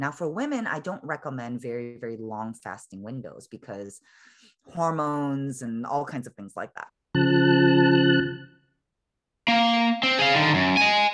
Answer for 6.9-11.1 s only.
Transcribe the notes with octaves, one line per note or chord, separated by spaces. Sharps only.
C#3 F3 A5 F#6
A#3
C4
G#4 F5
D3 D#3
F#2
D#5 G#5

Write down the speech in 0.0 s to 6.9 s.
Now, for women, I don't recommend very, very long fasting windows because hormones and all kinds of things like that.